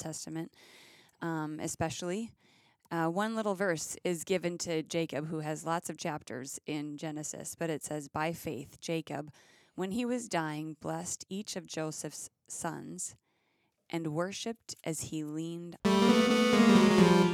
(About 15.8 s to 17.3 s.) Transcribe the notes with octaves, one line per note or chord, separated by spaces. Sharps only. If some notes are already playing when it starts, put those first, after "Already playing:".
G3 A3
A#3
A3 B3
A3 B3
G#3 A#3
G3
F#3 G#3
F#3
F3 G3